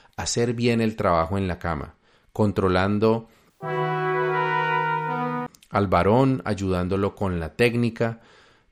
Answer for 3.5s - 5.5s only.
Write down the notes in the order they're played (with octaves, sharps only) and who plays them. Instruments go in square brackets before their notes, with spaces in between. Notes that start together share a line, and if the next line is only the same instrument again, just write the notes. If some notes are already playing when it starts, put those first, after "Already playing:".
[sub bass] D#3 [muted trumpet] E4 [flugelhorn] F#4 [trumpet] B4
[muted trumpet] A#4
[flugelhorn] B3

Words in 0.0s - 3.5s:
hacer bien el trabajo en la cama, controlando